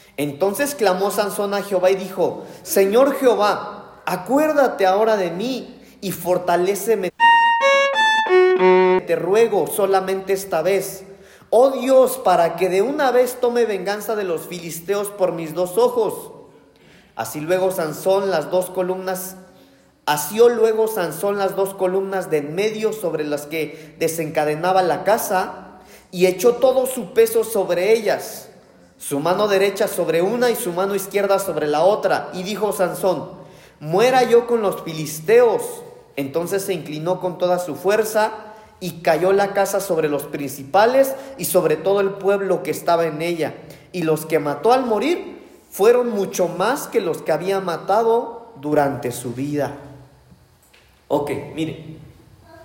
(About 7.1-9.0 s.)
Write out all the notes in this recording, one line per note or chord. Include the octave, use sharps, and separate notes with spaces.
A#5
C#5
A5
F#4
F#3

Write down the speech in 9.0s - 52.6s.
te ruego, solamente esta vez Oh Dios, para que de una vez tome venganza de los filisteos por mis dos ojos. Así luego Sansón las dos columnas, asió luego Sansón las dos columnas de en medio sobre las que desencadenaba la casa y echó todo su peso sobre ellas, su mano derecha sobre una y su mano izquierda sobre la otra. Y dijo Sansón, muera yo con los filisteos. Entonces se inclinó con toda su fuerza y cayó la casa sobre los principales y sobre todo el pueblo que estaba en ella. Y los que mató al morir fueron mucho más que los que había matado durante su vida. Ok, mire.